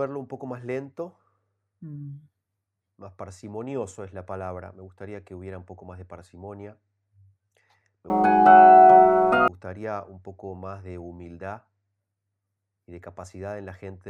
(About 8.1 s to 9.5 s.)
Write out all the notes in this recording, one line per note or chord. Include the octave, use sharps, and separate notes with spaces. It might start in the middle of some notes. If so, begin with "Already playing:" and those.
Already playing: G#2 F#3
F#5 G#5
F#3 E5 F#5
F#3
B2 D#5 F5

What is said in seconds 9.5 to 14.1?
gustaría un poco más de humildad y de capacidad en la gente